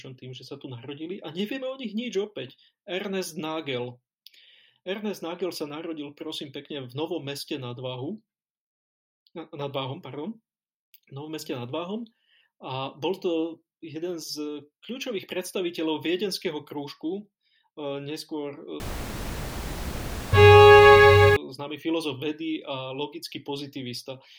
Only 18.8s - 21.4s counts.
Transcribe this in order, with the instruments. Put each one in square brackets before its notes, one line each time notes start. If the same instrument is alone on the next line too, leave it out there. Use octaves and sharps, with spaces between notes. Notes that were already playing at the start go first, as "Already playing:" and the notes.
[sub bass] G2 [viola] G#4 C#5